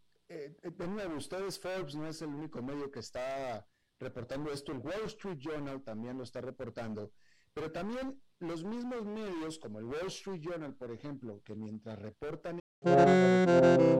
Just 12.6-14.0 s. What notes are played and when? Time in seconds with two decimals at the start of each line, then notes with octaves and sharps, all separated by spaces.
12.85 C#3 F3
12.96 F3
13.05 F#3
13.16 C3
13.26 B2
13.46 C3 F3
13.61 F3
13.78 E3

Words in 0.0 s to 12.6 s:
eh, de nuevo, ustedes Forbes no es el único medio que está reportando esto, el Wall Street Journal también lo está reportando, pero también los mismos medios, como el Wall Street Journal, por ejemplo, que mientras reportan